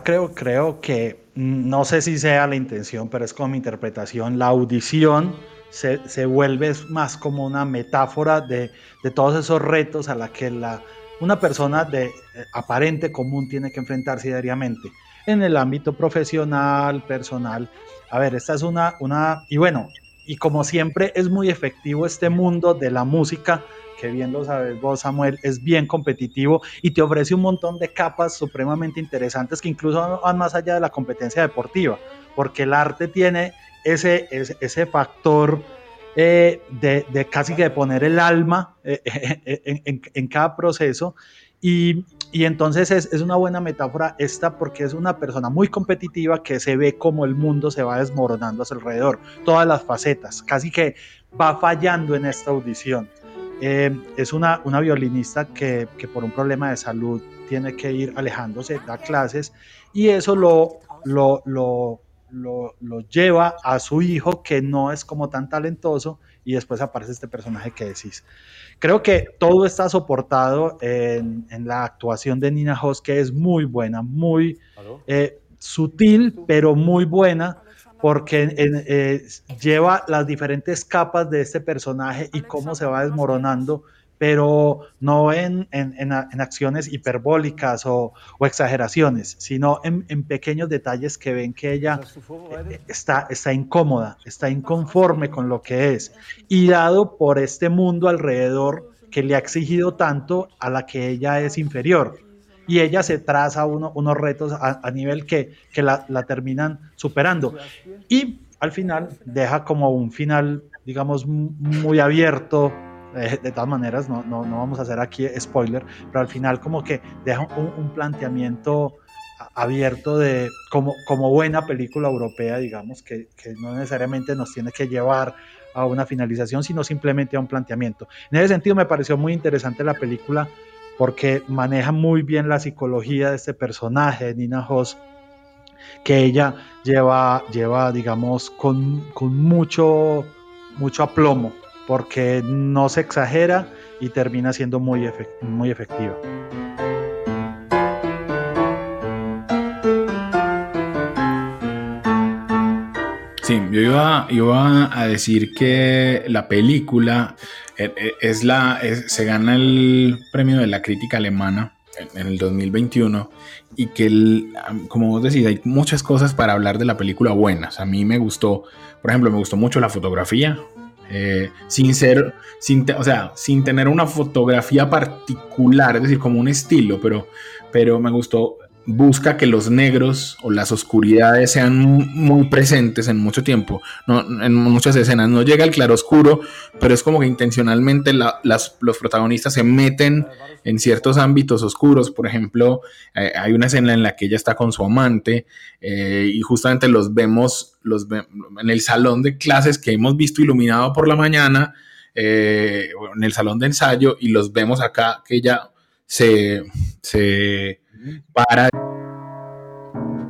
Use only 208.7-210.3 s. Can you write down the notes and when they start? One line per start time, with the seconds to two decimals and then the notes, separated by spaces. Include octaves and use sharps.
208.73 C#3 D#4 C#5 E5
209.94 F1 A#1 D#2 C#3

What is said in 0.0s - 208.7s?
creo, creo que no sé si sea la intención, pero es como mi interpretación, la audición se, se vuelve más como una metáfora de, de, todos esos retos a la que la, una persona de eh, aparente común tiene que enfrentarse diariamente en el ámbito profesional, personal. A ver, esta es una, una, y bueno, y como siempre es muy efectivo este mundo de la música, que bien lo sabes vos, Samuel, es bien competitivo y te ofrece un montón de capas supremamente interesantes que incluso van más allá de la competencia deportiva, porque el arte tiene ese, ese, factor eh, de, casi que de poner el alma eh, en, cada proceso y, entonces es, es, una buena metáfora esta porque es una persona muy competitiva que se ve como el mundo se va desmoronando a su alrededor, todas las facetas, casi que va fallando en esta audición. Eh, es una, una violinista que, que, por un problema de salud tiene que ir alejándose, da clases y eso lo, lo, lo, lo, lleva a su hijo que no es como tan talentoso y después aparece este personaje que decís. Creo que todo está soportado en, en la actuación de Nina Hoss que es muy buena, muy eh, sutil pero muy buena porque eh, lleva las diferentes capas de este personaje y cómo se va desmoronando, pero no en, en, acciones hiperbólicas o, exageraciones, sino en, pequeños detalles que ven que ella eh, está, está incómoda, está inconforme con lo que es, y dado por este mundo alrededor que le ha exigido tanto a la que ella es inferior y ella se traza uno, unos retos a, nivel que, que la, la, terminan superando. Y al final deja como un final, digamos, muy abierto. Eh, de todas maneras, no, no, no, vamos a hacer aquí spoiler, pero al final como que deja un, planteamiento abierto de como, como buena película europea, digamos, que, que, no necesariamente nos tiene que llevar a una finalización, sino simplemente a un planteamiento. En ese sentido me pareció muy interesante la película porque maneja muy bien la psicología de este personaje, Nina Hoss, que ella lleva, lleva digamos, con, mucho, mucho aplomo, porque no se exagera y termina siendo muy, muy efectiva. Sí, yo iba, iba a decir que la película eh, eh, es la, se gana el premio de la crítica alemana en, el 2021 y que, como vos decís, hay muchas cosas para hablar de la película buenas. A mí me gustó, por ejemplo, me gustó mucho la fotografía, eh, sin ser, sin o sea, sin tener una fotografía particular, es decir, como un estilo, pero, pero me gustó busca que los negros o las oscuridades sean muy presentes en mucho tiempo, no, en muchas escenas. No llega el claroscuro, pero es como que intencionalmente los protagonistas se meten en ciertos ámbitos oscuros. Por ejemplo, eh, hay una escena en la que ella está con su amante eh, y justamente los vemos en el salón de clases que hemos visto iluminado por la mañana, eh, en el salón de ensayo, y los vemos acá que ella se... se para,